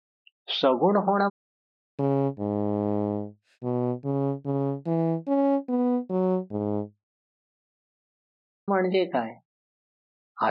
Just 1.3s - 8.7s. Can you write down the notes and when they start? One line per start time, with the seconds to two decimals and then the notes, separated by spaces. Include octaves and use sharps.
1.99 C#3
2.40 G#2
3.63 B2
4.04 C#3
4.45 C#3
4.86 E3
5.27 C#4
5.69 B3
6.10 F#3
6.51 G#2